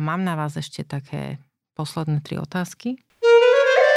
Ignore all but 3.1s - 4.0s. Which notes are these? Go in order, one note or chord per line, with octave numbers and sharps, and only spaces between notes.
A#4
B4
C#5
C5
F#5
D5